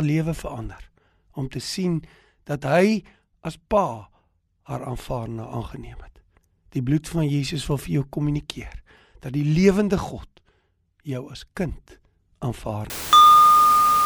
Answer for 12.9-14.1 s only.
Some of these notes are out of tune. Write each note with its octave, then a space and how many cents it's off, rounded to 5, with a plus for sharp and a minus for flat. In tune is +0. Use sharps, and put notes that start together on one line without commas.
D#6 -35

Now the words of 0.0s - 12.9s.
lewe verander om te sien dat hy as pa haar aanvaar en aangeneem het. Die bloed van Jesus wil vir jou kommunikeer dat die lewende God jou as kind aanvaar